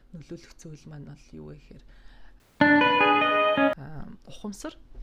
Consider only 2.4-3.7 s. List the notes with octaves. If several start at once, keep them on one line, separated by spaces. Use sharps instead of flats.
D4
B4
G#4
D#5
C#4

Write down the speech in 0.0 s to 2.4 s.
нөлөөлөх зүйл маань бол юу вэ гэхээр